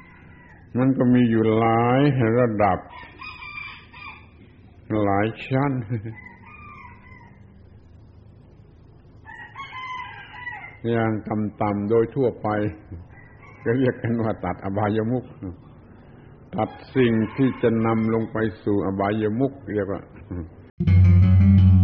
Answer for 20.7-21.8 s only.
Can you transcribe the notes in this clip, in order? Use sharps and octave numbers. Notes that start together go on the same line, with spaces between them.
F3
F#2 E3
F3
F#2 F#3
G3
F#2